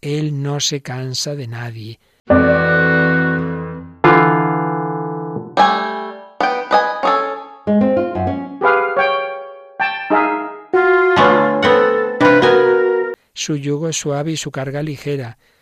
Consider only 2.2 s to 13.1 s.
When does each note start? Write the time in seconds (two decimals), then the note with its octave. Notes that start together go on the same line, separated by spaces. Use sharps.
2.30 F2 E3 F#4 D5
4.04 D3 E3 F4
5.57 G3 A3 G#5
6.40 B3 G5
6.71 B4 D#5 G#5
7.03 C#4 G#4 A4
7.67 G#3
7.81 C4
7.97 F4
8.15 F#2
8.27 C#4
8.61 G4 G#4 B4 F5
8.97 C#5 G5
9.80 G5 A5
10.10 D#4 G#4 E5 F5
10.74 F4 F#4
11.16 D3 A3 B3 C#5 G#5 A5
11.63 B3 C4 A4 F#5
12.21 C3 D4 F4 B4
12.42 B3 F#4 A#4 G#5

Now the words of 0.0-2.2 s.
Él no se cansa de nadie.